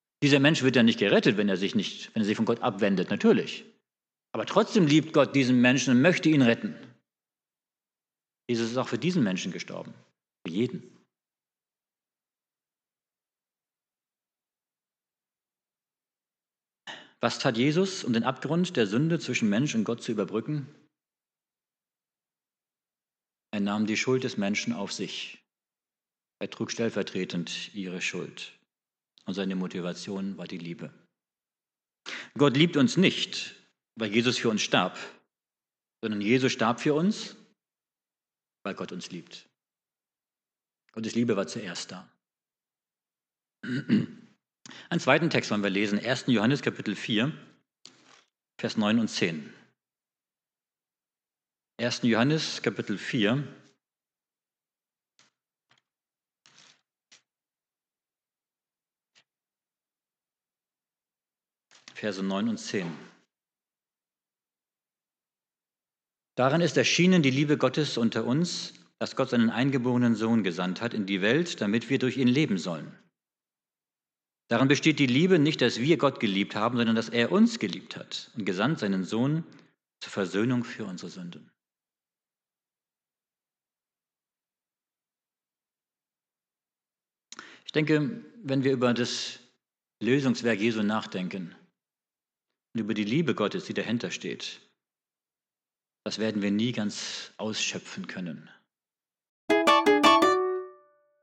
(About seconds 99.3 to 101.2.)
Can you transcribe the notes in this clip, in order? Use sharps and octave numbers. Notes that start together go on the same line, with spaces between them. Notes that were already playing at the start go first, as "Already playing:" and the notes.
E4 G#4
D5 A5 C#6
D4 G#4
E4 D5 A5 C#6
F#4 D5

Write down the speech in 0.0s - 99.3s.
Dieser Mensch wird ja nicht gerettet, wenn er sich nicht, wenn er sich von Gott abwendet, natürlich. Aber trotzdem liebt Gott diesen Menschen und möchte ihn retten. Jesus ist auch für diesen Menschen gestorben. Für jeden. Was tat Jesus, um den Abgrund der Sünde zwischen Mensch und Gott zu überbrücken? Er nahm die Schuld des Menschen auf sich. Er trug stellvertretend ihre Schuld. Und seine Motivation war die Liebe. Gott liebt uns nicht, weil Jesus für uns starb, sondern Jesus starb für uns, weil Gott uns liebt. Gottes Liebe war zuerst da. Einen zweiten Text wollen wir lesen, 1. Johannes Kapitel 4, Vers 9 und 10. 1. Johannes Kapitel 4, Verse 9 und 10. Darin ist erschienen die Liebe Gottes unter uns, dass Gott seinen eingeborenen Sohn gesandt hat in die Welt, damit wir durch ihn leben sollen. Darin besteht die Liebe nicht, dass wir Gott geliebt haben, sondern dass er uns geliebt hat und gesandt seinen Sohn zur Versöhnung für unsere Sünden. Ich denke, wenn wir über das Lösungswerk Jesu nachdenken, und über die Liebe Gottes, die dahinter steht, das werden wir nie ganz ausschöpfen können.